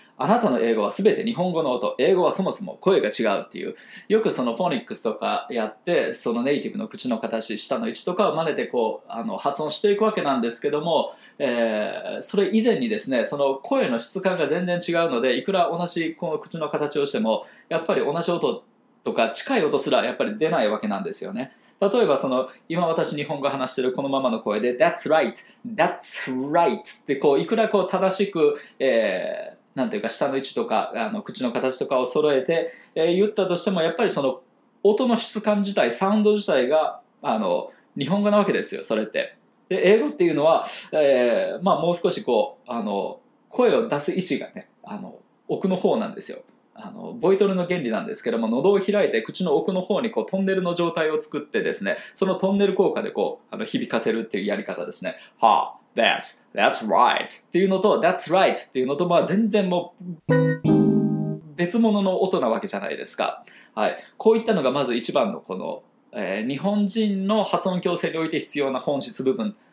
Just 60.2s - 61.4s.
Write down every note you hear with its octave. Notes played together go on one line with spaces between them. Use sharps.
D#3 C4 B4 F#6 A#6
D#3 G#3 A3 C4 D#4 G4